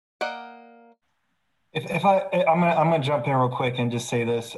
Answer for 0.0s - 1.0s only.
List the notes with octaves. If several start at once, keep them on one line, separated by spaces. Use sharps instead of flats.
A#3 D5 D#5 F#5